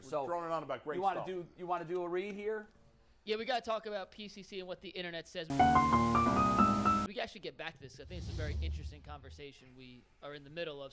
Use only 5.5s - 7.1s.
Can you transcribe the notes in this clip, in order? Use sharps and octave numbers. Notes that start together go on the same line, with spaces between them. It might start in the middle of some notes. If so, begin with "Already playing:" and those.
Already playing: C#3
D#2 F#5
C6
A#2 C6
D6
C2
D#6
G#2 E6
E6